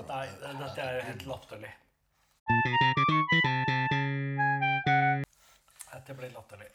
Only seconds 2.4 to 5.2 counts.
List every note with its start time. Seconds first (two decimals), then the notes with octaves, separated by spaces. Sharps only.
2.49 A#2 A5
2.65 B2
2.73 A#5
2.81 C3
2.97 C#3 D6
3.08 D#3 C#6
3.28 E3 B5
3.44 C3 A5
3.68 C3
3.91 C#3
4.38 G#5
4.61 G5
4.86 C#3 F#5
5.01 F#5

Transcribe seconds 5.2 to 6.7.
Dette blir latterlig.